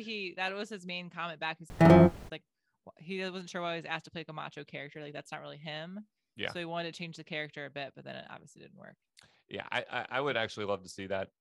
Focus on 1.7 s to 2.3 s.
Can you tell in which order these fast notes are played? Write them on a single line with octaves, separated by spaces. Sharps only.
E3 F#2 F3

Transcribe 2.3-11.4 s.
like, he wasn't sure why he was asked to play like a macho character. Like that's not really him. Yeah. So he wanted to change the character a bit, but then it obviously didn't work. yeah I, I i would actually love to see that